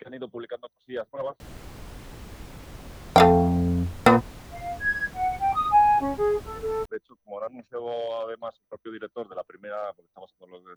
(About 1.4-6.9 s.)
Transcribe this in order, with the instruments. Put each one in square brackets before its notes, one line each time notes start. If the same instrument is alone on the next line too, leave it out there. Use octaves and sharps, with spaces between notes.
[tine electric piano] F2 [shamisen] A3 F5 G5
[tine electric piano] A#2 A#3 [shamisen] B3
[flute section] F5
G#6
F#5
G5
D#6
G#5
C#4
G#4
A4
A4